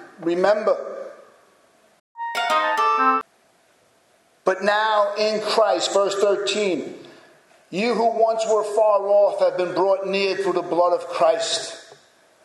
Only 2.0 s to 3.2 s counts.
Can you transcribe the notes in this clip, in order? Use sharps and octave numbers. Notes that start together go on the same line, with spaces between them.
A#5
F5 F#5
D#4 C5 D#5
A5
A4 D6
C4